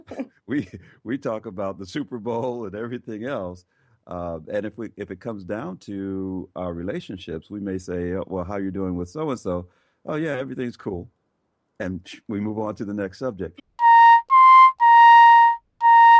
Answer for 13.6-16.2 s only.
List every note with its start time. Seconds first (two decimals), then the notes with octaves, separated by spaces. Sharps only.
13.82 A#5
14.32 C6
14.82 A#5
15.83 A#5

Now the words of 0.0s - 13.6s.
we we talk about the Super Bowl and everything else. Uh, and if we if it comes down to our relationships, we may say, oh, "Well, how you doing with so and so?" Oh, yeah, everything's cool, and we move on to the next subject.